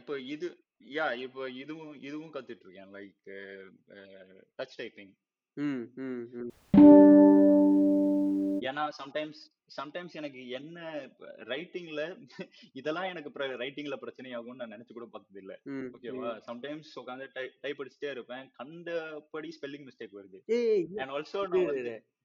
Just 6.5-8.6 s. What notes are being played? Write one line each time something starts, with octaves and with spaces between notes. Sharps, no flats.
G3 D4